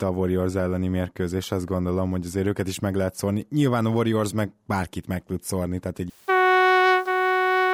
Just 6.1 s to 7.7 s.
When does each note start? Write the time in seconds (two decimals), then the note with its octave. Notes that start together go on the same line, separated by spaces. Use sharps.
6.30 F#4
7.08 F#4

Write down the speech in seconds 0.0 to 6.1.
a Warriors elleni mérkőzés, azt gondolom, hogy azért őket is meg lehet szórni. Nyilván a Warriors meg bárkit meg tud szórni, tehát egy